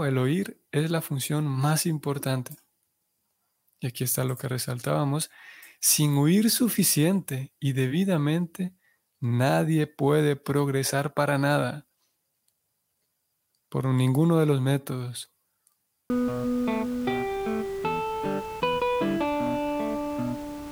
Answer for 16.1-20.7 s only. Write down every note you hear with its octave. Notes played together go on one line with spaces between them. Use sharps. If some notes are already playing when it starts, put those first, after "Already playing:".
Already playing: B3
B2
A3
B2 G4
A3
E2 A4
D3 G3
E2 B4
B4
D3 G3 E4
D4
B2
A3
B2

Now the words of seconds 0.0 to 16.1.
el oír, es la función más importante. Y aquí está lo que resaltábamos. Sin oír suficiente y debidamente, nadie puede progresar para nada por ninguno de los métodos.